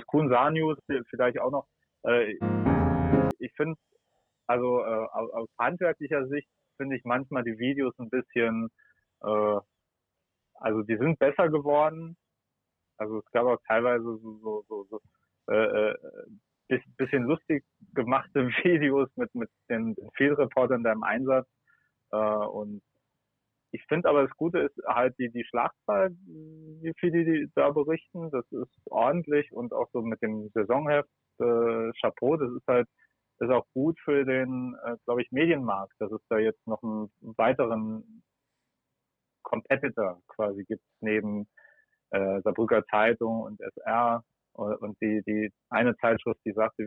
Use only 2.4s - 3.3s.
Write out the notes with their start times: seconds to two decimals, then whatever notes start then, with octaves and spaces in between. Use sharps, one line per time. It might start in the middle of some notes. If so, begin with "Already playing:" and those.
Already playing: G#2 F3 A#3
2.65 F1 E2 C#3
3.11 C#3 E3 G#3 C4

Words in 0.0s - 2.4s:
Kuhn Sanius vielleicht auch noch. Äh,